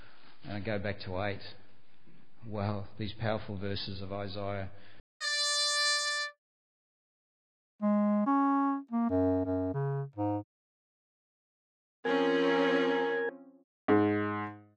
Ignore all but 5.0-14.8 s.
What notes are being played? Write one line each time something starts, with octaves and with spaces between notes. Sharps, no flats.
D5
G#3
C#4
A#3
F#2
F#2
C#3
G#2
F3 C4 C#4 A#4 G#5
G#2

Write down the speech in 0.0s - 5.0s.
and go back to 8. Well, these powerful verses of Isaiah